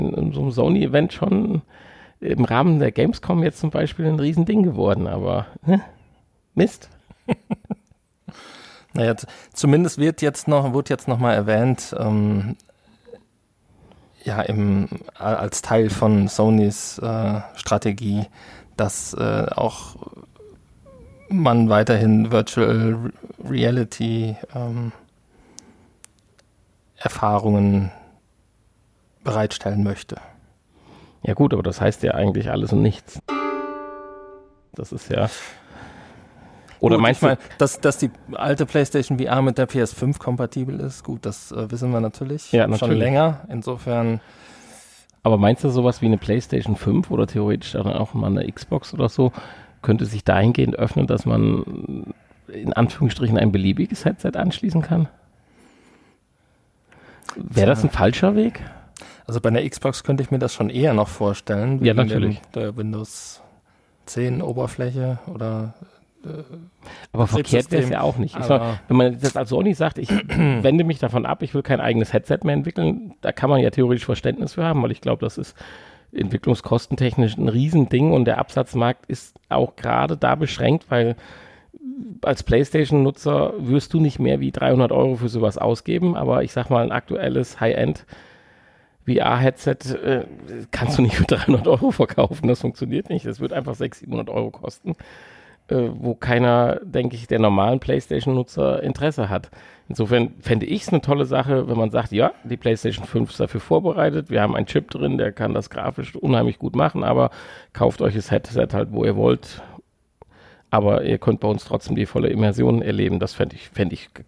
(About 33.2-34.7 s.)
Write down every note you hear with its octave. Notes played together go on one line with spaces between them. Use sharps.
C#4 D4 G4 G#4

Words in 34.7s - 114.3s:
Das ist ja. Oder gut, manchmal, dass, dass die alte PlayStation VR mit der PS5 kompatibel ist, gut, das äh, wissen wir natürlich, ja, natürlich schon länger. Insofern. Aber meinst du sowas wie eine PlayStation 5 oder theoretisch dann auch mal eine Xbox oder so, könnte sich dahingehend öffnen, dass man in Anführungsstrichen ein beliebiges Headset anschließen kann? Wäre das ein falscher Weg? Also bei der Xbox könnte ich mir das schon eher noch vorstellen. Ja, natürlich. Der Windows 10 Oberfläche oder aber verkehrt wäre es ja auch nicht. Sag, wenn man das als Sony sagt, ich wende mich davon ab, ich will kein eigenes Headset mehr entwickeln, da kann man ja theoretisch Verständnis für haben, weil ich glaube, das ist entwicklungskostentechnisch ein Riesending und der Absatzmarkt ist auch gerade da beschränkt, weil als PlayStation-Nutzer wirst du nicht mehr wie 300 Euro für sowas ausgeben, aber ich sag mal, ein aktuelles High-End VR-Headset äh, kannst du nicht für 300 Euro verkaufen. Das funktioniert nicht. Das wird einfach 600, 700 Euro kosten, äh, wo keiner, denke ich, der normalen PlayStation-Nutzer Interesse hat. Insofern fände ich es eine tolle Sache, wenn man sagt, ja, die PlayStation 5 ist dafür vorbereitet. Wir haben einen Chip drin, der kann das grafisch unheimlich gut machen, aber kauft euch das Headset halt, wo ihr wollt. Aber ihr könnt bei uns trotzdem die volle Immersion erleben. Das fände ich, fänd ich